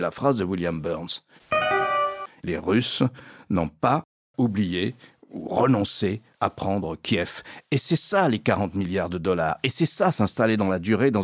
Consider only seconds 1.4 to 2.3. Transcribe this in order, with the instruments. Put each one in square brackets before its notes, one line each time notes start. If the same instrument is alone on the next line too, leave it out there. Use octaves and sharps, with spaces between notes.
[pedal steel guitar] D#5
F#5
G4
D5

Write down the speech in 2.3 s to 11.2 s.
Les Russes n'ont pas oublié renoncer à prendre Kiev. Et c'est ça les 40 milliards de dollars. Et c'est ça s'installer dans la durée dans